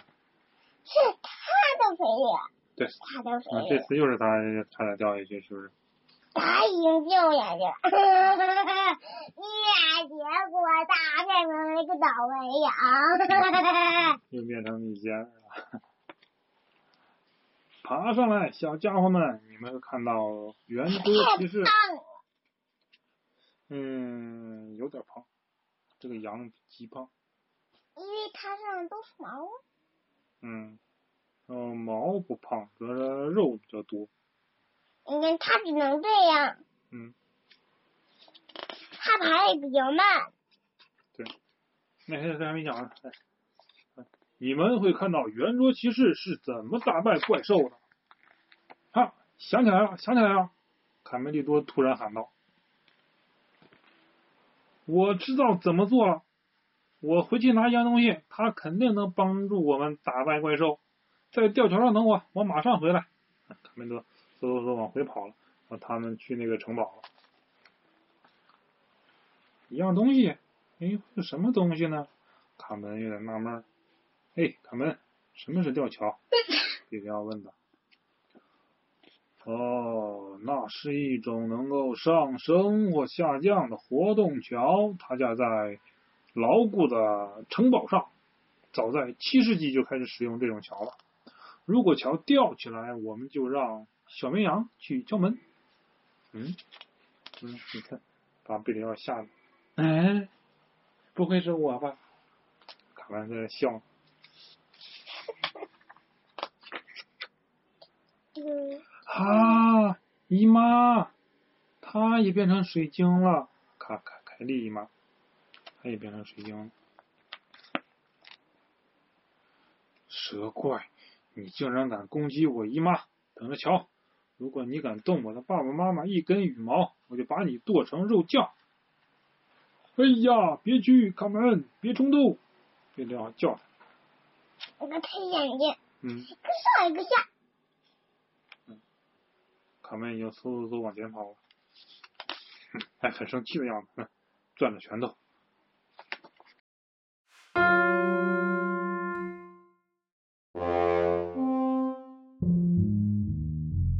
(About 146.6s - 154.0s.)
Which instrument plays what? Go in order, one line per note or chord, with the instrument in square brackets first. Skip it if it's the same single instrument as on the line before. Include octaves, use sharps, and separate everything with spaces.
[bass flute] F#3 [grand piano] F4
[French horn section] F2
C4
[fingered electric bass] F3
G#2
D#2
F1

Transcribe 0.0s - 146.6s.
是他的肥呀。对。他的肥。啊，这次又是他差点掉下去，是不是？他已经掉下去了，呀，结果他变成了一个倒霉羊。又变成米仙了。爬上来，小家伙们！你们会看到圆桌骑士。嗯，有点胖。这个羊极胖。因为它上面都是毛。嗯，嗯，毛不胖，主要是肉比较多。你看，他只能这样。嗯。他爬也比较慢。对。那还还没讲呢。你们会看到圆桌骑士是怎么打败怪兽的。啊，想起来了，想起来了！卡梅利多突然喊道：“我知道怎么做了，我回去拿一样东西，他肯定能帮助我们打败怪兽。在吊桥上等我，我马上回来。”卡梅利多嗖嗖嗖往回跑了，他们去那个城堡了。一样东西，哎，是什么东西呢？卡门有点纳闷。哎，卡门，什么是吊桥？比利奥问他。哦，那是一种能够上升或下降的活动桥，它架在牢固的城堡上。早在七世纪就开始使用这种桥了。如果桥吊起来，我们就让小绵羊去敲门。嗯嗯，你看，把贝里奥吓的。哎，不会是我吧？卡门在笑。啊，姨妈，她也变成水晶了。卡卡凯莉姨妈，她也变成水晶了。蛇怪，你竟然敢攻击我姨妈！等着瞧，如果你敢动我的爸爸妈妈一根羽毛，我就把你剁成肉酱！哎呀，别去，卡门，别冲动！别这样叫他。我个太眼睛。嗯。一个上一个下。卡门已经嗖嗖嗖往前跑了，还 很生气的样子，攥着拳头。